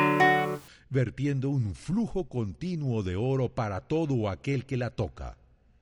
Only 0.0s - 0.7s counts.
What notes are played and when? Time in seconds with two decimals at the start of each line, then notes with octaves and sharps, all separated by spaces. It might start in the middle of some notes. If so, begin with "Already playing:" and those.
Already playing: D3 F#3
0.20 F#4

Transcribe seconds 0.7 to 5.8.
vertiendo un flujo continuo de oro para todo aquel que la toca.